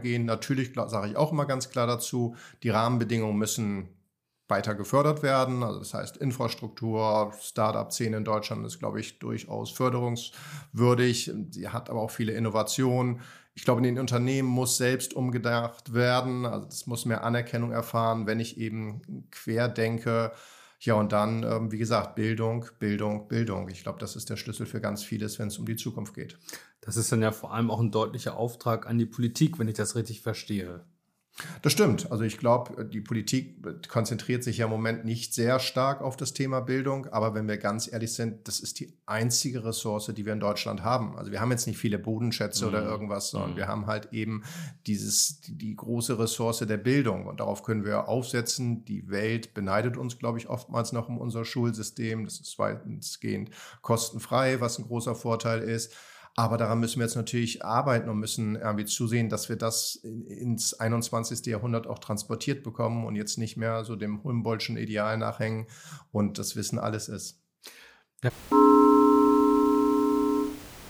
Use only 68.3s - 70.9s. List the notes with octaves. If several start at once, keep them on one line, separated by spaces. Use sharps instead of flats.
C4 D4 G#4 A#5 C6 E6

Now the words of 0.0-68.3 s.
gehen. Natürlich sage ich auch immer ganz klar dazu, die Rahmenbedingungen müssen weiter gefördert werden. Also das heißt, Infrastruktur, Startup-Szene in Deutschland ist, glaube ich, durchaus förderungswürdig. Sie hat aber auch viele Innovationen. Ich glaube, in den Unternehmen muss selbst umgedacht werden. Also das muss mehr Anerkennung erfahren, wenn ich eben quer denke. Ja, und dann, ähm, wie gesagt, Bildung, Bildung, Bildung. Ich glaube, das ist der Schlüssel für ganz vieles, wenn es um die Zukunft geht. Das ist dann ja vor allem auch ein deutlicher Auftrag an die Politik, wenn ich das richtig verstehe. Das stimmt. Also ich glaube, die Politik konzentriert sich ja im Moment nicht sehr stark auf das Thema Bildung. Aber wenn wir ganz ehrlich sind, das ist die einzige Ressource, die wir in Deutschland haben. Also wir haben jetzt nicht viele Bodenschätze mhm. oder irgendwas, sondern mhm. wir haben halt eben dieses, die, die, große Ressource der Bildung. Und darauf können wir aufsetzen. Die Welt beneidet uns, glaube ich, oftmals noch um unser Schulsystem. Das ist weitestgehend kostenfrei, was ein großer Vorteil ist. Aber daran müssen wir jetzt natürlich arbeiten und müssen irgendwie zusehen, dass wir das ins 21. Jahrhundert auch transportiert bekommen und jetzt nicht mehr so dem Humboldtschen Ideal nachhängen und das Wissen alles ist. Ja,